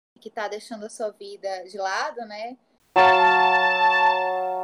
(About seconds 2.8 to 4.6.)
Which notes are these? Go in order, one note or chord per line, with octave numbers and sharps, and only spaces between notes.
F#3 F5 A5